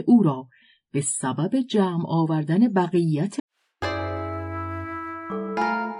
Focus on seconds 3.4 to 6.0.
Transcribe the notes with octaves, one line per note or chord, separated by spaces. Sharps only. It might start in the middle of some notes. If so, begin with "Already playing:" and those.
F#2 E4 G#4 C5 D5
G3 A4 D6
A3 F4 A#4 G#5 B5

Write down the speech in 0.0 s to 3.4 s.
او را به سبب جمع آوردن بقیت